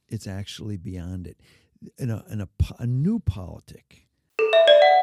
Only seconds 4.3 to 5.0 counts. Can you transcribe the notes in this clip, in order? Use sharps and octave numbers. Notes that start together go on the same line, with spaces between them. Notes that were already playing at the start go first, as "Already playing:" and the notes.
A4
E5
D5
F#5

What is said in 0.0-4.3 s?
It's actually beyond it. In a, in a, a new politic,